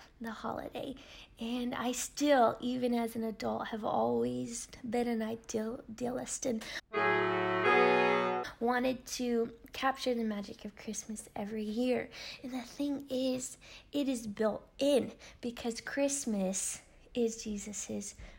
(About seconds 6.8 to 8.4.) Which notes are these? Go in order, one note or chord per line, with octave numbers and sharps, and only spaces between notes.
A2 F#3 A3 G#4
F#4
B2 F#3 B3 G#4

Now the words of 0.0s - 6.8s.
the holiday. And I still, even as an adult, have always been an idealist and